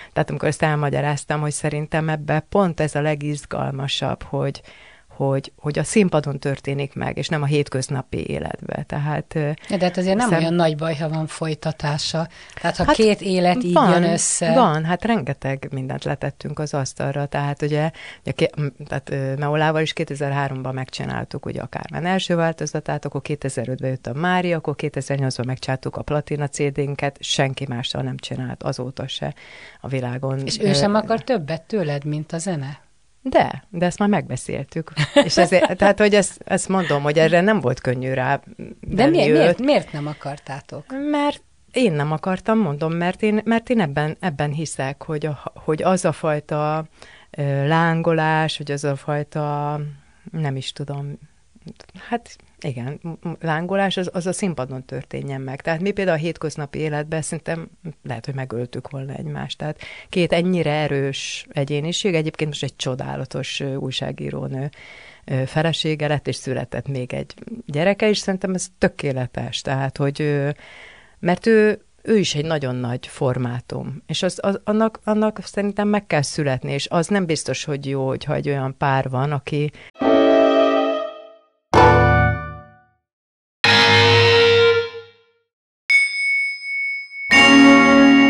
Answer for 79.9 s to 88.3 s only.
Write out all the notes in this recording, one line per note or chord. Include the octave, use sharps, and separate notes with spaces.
C#4 E4 G4 A4 D#5 E5
D#2 A2 C4 F4 A4 B4 D5 F#5
A#4 G#5
C#7
D#2 C#4 A#6 C#7 F7